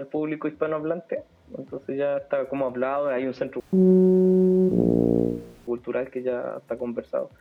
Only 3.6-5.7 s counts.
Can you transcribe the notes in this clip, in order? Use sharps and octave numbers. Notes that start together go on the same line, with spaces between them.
F#3
A#1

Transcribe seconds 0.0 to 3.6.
público hispanohablante, entonces ya está como hablado, hay un centro